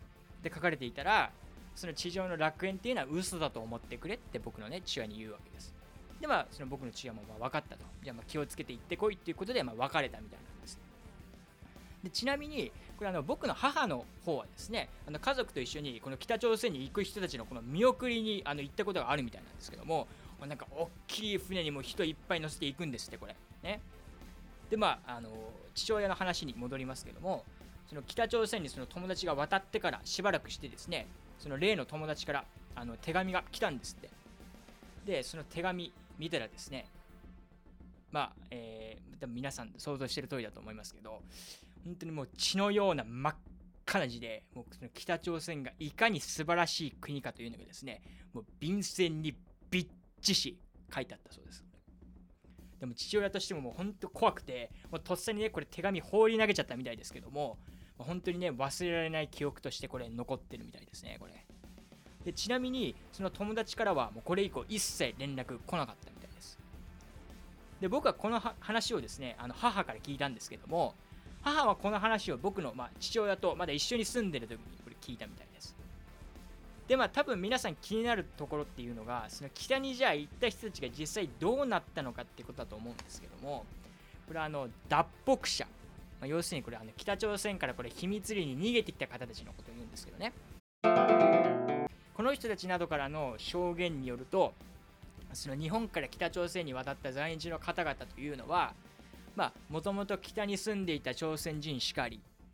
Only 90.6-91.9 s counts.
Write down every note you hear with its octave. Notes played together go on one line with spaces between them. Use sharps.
F3 A3
G3 B3
F3 A3
E3 G3
F3
B2
D3